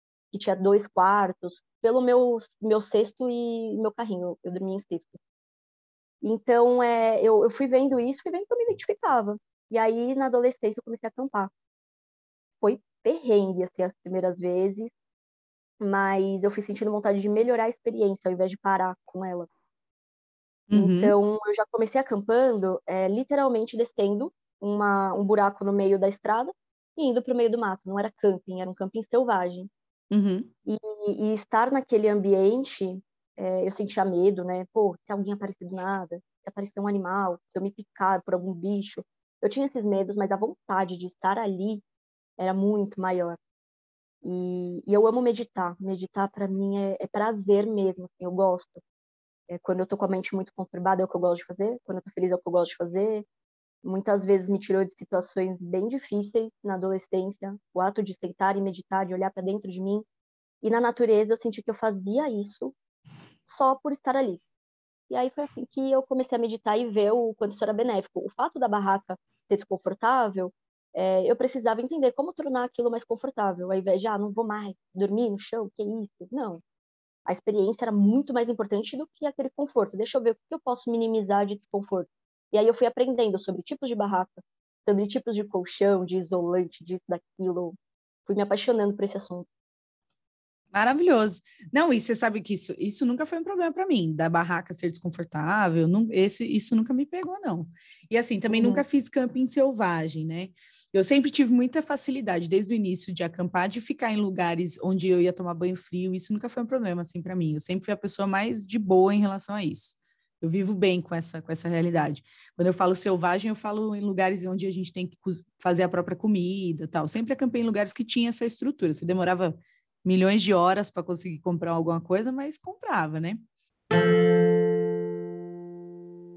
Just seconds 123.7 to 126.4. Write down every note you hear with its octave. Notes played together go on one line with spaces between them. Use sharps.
F3 A4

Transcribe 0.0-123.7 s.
que tinha dois quartos, pelo meu, meu cesto e meu carrinho. Eu dormia em cesto. Então, é, eu, eu fui vendo isso, fui vendo que eu me identificava. E aí, na adolescência, eu comecei a acampar. Foi perrengue, assim, as primeiras vezes, mas eu fui sentindo vontade de melhorar a experiência, ao invés de parar com ela. Uhum. Então, eu já comecei acampando, é, literalmente descendo uma, um buraco no meio da estrada e indo para o meio do mato. Não era camping, era um camping selvagem. Uhum. E, e, estar naquele ambiente é, eu sentia medo, né? Pô, se alguém aparecer do nada, se aparecer um animal, se eu me picar por algum bicho. Eu tinha esses medos, mas a vontade de estar ali era muito maior. E, e eu amo meditar. Meditar para mim é, é, prazer mesmo, assim, eu gosto. É, quando eu tô com a mente muito conturbada é o que eu gosto de fazer. Quando eu tô feliz é o que eu gosto de fazer. Muitas vezes me tirou de situações bem difíceis na adolescência. O ato de sentar e meditar, de olhar para dentro de mim. E na natureza eu senti que eu fazia isso só por estar ali. E aí foi assim que eu comecei a meditar e ver o quanto isso era benéfico. O fato da barraca ser desconfortável, é, eu precisava entender como tornar aquilo mais confortável, ao invés de, ah, não vou mais dormir no chão, que isso? Não. A experiência era muito mais importante do que aquele conforto. Deixa eu ver o que eu posso minimizar de desconforto. E aí eu fui aprendendo sobre tipos de barraca, sobre tipos de colchão, de isolante, disso, daquilo. Fui me apaixonando por esse assunto. Maravilhoso. Não, e você sabe que isso, isso nunca foi um problema para mim, da barraca ser desconfortável, não, esse, isso nunca me pegou, não. E assim, também uhum. nunca fiz camping selvagem, né? Eu sempre tive muita facilidade, desde o início, de acampar, de ficar em lugares onde eu ia tomar banho frio, isso nunca foi um problema, assim, para mim. Eu sempre fui a pessoa mais de boa em relação a isso. Eu vivo bem com essa, com essa realidade. Quando eu falo selvagem, eu falo em lugares onde a gente tem que fazer a própria comida tal. Sempre acampei em lugares que tinha essa estrutura. Você demorava milhões de horas para conseguir comprar alguma coisa, mas comprava, né?